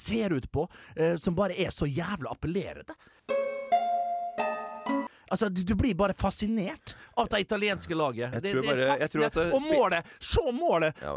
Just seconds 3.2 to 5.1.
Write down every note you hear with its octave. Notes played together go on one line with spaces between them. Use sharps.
C5 C#5
F5
D#5 A5
C#4 B5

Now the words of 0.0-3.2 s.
ser ut på, eh, som bare er så jævla appellerende. tiedetä.